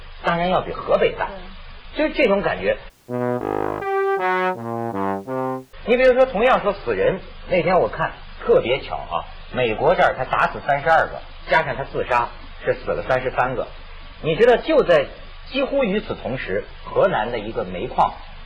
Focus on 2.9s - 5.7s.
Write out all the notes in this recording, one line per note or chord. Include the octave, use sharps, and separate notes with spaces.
B2
G#1
G4
F#3
A#2
G2
C3